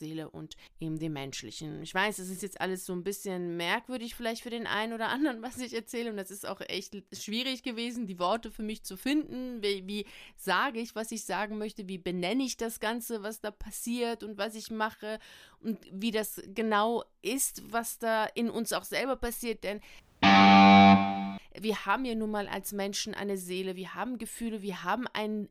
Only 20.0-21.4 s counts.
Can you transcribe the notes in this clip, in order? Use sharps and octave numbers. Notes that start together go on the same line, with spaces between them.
G2